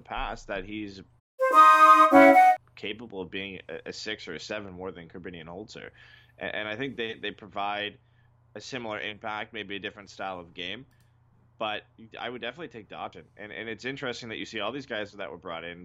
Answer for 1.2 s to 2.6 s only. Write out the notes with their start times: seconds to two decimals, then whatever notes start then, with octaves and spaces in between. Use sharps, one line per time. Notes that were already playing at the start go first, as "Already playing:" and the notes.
1.40 C5
1.53 D#4 C6 D#6
2.12 C#4 E4 F#5
2.34 D#5 F#5